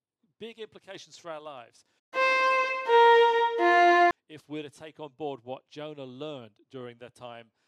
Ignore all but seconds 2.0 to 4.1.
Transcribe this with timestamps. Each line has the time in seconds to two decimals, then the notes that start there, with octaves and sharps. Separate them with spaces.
2.15 C5
2.87 A#4
3.60 F4